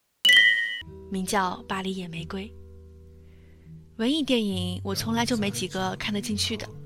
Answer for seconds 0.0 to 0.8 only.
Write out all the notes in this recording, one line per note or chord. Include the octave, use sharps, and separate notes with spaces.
A#6 B6 F#7 G7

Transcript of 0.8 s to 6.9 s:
名叫《巴黎野玫瑰》。文艺电影我从来就没几个看得进去的。